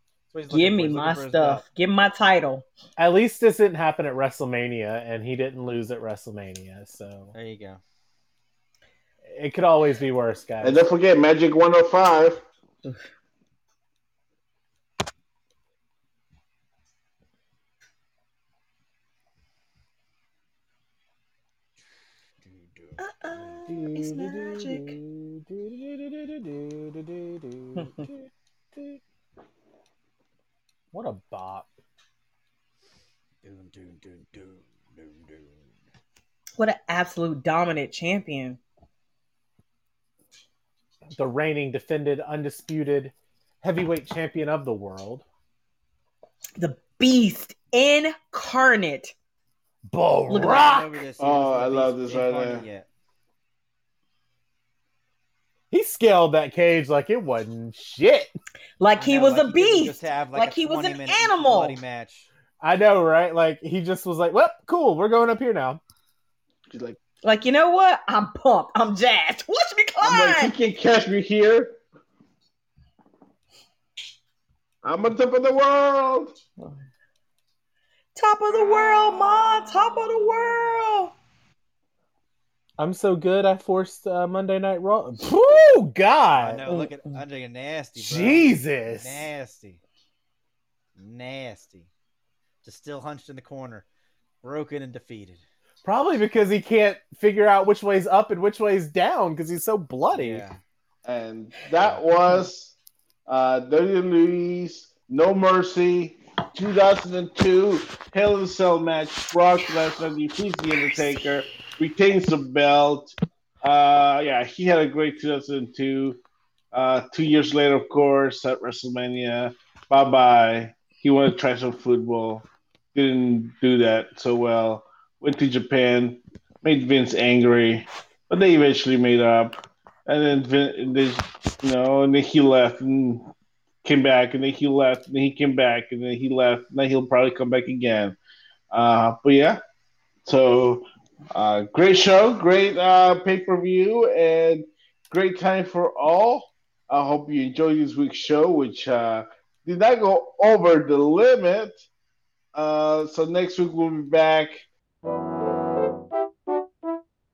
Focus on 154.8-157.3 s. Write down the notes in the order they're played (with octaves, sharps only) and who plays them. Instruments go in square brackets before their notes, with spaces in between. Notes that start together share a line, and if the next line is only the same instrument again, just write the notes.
[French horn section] F#2 E3 B3 B4 D5
A4 C5
A4 C5
E4 G4
D4 F#4
E4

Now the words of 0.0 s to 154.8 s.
That's what he's Give me my looking for his stuff. belt. Give me my title. At least this didn't happen at WrestleMania, and he didn't lose at WrestleMania, so There you go. it could always be worse, guys. And don't forget Magic 105. Uh-uh. It's magic. What a bop. Dun, dun, dun, dun, dun, dun. What an absolute dominant champion. The reigning, defended, undisputed heavyweight champion of the world. The beast incarnate. Look at Barack! Over this, he Oh, I love this right incarnate now. yet. He scaled that cage like it wasn't shit. Like he know, was like a he didn't just beast. have, Like a he was an animal. match. I know, right? Like he just was like, "Well, cool, we're going up here now." She's like, Like, you know what? I'm pumped. I'm jazzed. Watch me I'm like, climb. he can't catch me here. I'm on top of the world. Top of the world, Ma. Top of the world. I'm so good. I forced uh, Monday Night Raw. Oh God! I know. Look at Undertaker, nasty, bro. Jesus! nasty, nasty. Just still hunched in the corner, broken and defeated. Probably because he can't figure out which way's up and which way's down because he's so bloody. Yeah. And that was uh, WWE's No Mercy 2002 Hell in a Cell match. Brock Lesnar defeats The Undertaker, retains the belt. Uh, yeah, he had a great 2002. Uh, two years later, of course, at WrestleMania, bye bye. He wanted to try some football. Didn't do that so well. Went to Japan, made Vince angry, but they eventually made up. And then Vin, they, you know, and then he left and came back, and then he left, and then he came back, and then he left. And then he'll probably come back again. Uh, but yeah, so uh, great show, great uh, pay per view, and great time for all. I hope you enjoyed this week's show, which uh, did not go over the limit. Uh, so next week we'll be back